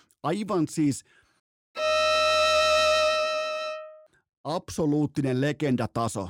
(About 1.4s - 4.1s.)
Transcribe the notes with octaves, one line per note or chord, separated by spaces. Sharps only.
D#5 E6